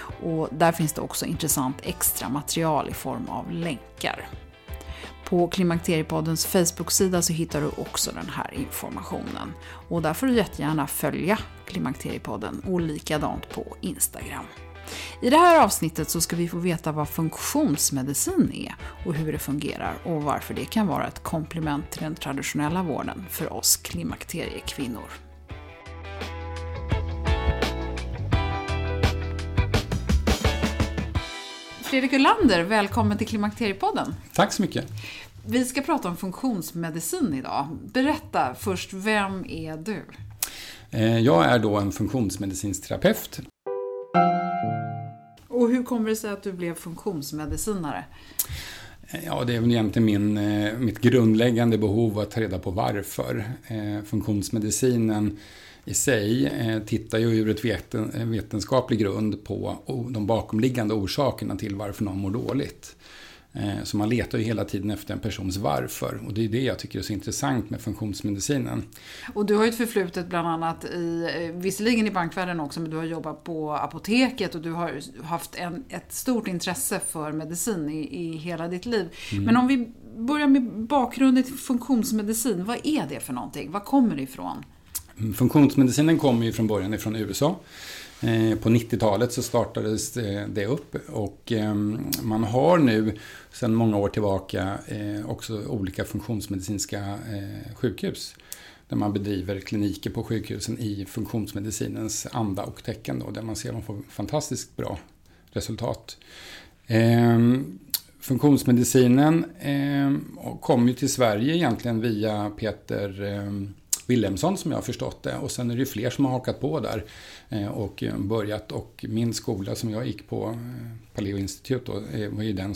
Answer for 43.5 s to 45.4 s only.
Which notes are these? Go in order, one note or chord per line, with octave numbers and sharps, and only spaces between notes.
G4 B4
F3 F#3 F5 G5 E6
A2 D3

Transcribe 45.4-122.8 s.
Och hur kommer det sig att du blev funktionsmedicinare? Eh, ja, det är väl egentligen min, eh, mitt grundläggande behov att ta reda på varför. Funktionsmedicinen i sig tittar ju ur ett veten, vetenskaplig grund på de bakomliggande orsakerna till varför någon mår dåligt. Eh, så man letar ju hela tiden efter en persons varför. Och det är det jag tycker är så intressant med funktionsmedicinen. Och du har ju ett förflutet bland annat i, eh, visserligen i bankvärlden också, men du har jobbat på apoteket och du har haft en, ett stort intresse för medicin i, i hela ditt liv. Mm. Men om vi börjar med bakgrunden till funktionsmedicin, vad är det för någonting? Var kommer det ifrån? Mm, funktionsmedicinen kommer ju från början ifrån USA. Eh, på 90-talet så startades eh, det upp och ehm, man har nu sedan många år tillbaka eh, också olika funktionsmedicinska sjukhus. Där man bedriver kliniker på sjukhusen i funktionsmedicinens anda och tecken. Då, där man ser att man får fantastiskt bra resultat. Ehm, funktionsmedicinen ehm, kom ju till Sverige egentligen via Peter Wilhelmsson som jag har förstått det. Och sen är det ju fler som har hakat på där eh, och börjat. Och min skola som jag gick på, eh, Paleo Institute, då, eh, var ju den